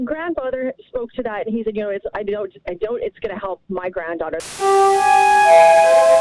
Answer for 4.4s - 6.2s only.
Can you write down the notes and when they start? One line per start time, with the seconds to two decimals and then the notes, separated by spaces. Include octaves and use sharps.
4.59 G4 G5
4.96 G#5
5.45 E5
5.87 C5